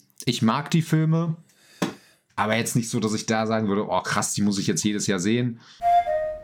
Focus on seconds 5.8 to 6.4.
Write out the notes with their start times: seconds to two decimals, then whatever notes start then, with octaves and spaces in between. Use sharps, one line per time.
5.82 F5
6.07 D#5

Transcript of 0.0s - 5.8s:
Ich mag die Filme, aber jetzt nicht so, dass ich da sagen würde, oh krass, die muss ich jetzt jedes Jahr sehen.